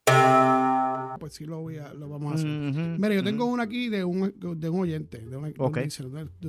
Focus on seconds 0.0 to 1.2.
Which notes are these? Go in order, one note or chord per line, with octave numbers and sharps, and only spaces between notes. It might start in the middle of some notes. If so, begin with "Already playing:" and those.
C3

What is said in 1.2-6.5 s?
pues sí lo, voy a, lo vamos a hacer. Mira, yo tengo una aquí de un, de un oyente, de una, de